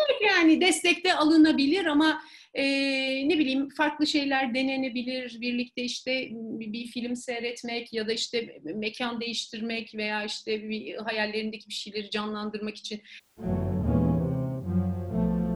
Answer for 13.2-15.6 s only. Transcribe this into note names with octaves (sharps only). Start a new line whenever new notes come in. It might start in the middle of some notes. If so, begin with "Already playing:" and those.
G1 F#2 E3 F#3 A3
D#2 A#2 E3 G#3 B3 C#4
C3
F#2 F3 F#3
B1 B2 F3 A3